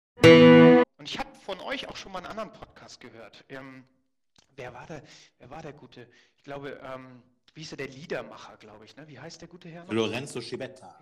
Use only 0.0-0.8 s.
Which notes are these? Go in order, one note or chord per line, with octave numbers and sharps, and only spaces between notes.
E3 B3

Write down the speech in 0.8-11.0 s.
Und ich habe von euch auch schon mal einen anderen Podcast gehört. Ähm, wer, war der, wer war der Gute? Ich glaube, ähm, wie ist er, der Liedermacher, glaube ich. Ne? Wie heißt der gute Herr? Noch? Lorenzo Schibetta.